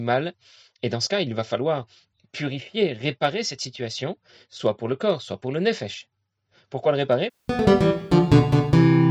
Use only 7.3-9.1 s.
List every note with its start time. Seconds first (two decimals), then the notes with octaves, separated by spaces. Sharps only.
7.49 B3
7.59 A3
7.67 G3 B3
7.81 E3 G3
8.11 D3 F3
8.32 B2 D3
8.52 B2 D3
8.73 C3 E3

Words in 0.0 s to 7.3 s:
mal. Et dans ce cas, il va falloir purifier, réparer cette situation, soit pour le corps, soit pour le nefesh. Pourquoi le réparer?